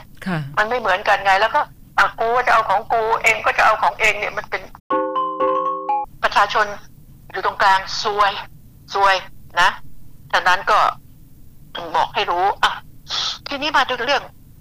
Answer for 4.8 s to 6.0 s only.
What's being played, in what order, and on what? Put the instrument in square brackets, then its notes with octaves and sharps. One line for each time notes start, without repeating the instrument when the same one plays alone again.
[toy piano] D#4 G4 C5 C#6
C6
D#4 G4 C5 C#6
C6
C#6
C#6
G#5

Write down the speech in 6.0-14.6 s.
ประชาชนอยู่ตรงกลางซวยซวยนะฉะนั้นก็บอกให้รู้อะทีนี้มาดูเรื่อง